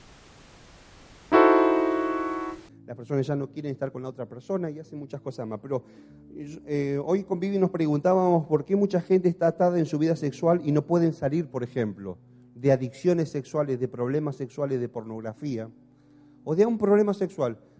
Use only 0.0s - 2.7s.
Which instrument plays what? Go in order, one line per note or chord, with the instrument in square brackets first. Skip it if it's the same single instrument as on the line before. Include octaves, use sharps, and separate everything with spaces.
[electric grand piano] D#4 E4 F#4 A4 C5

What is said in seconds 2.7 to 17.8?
las personas ya no quieren estar con la otra persona y hacen muchas cosas más. Pero eh, hoy con Vivi nos preguntábamos por qué mucha gente está atada en su vida sexual y no pueden salir, por ejemplo, de adicciones sexuales, de problemas sexuales, de pornografía o de un problema sexual.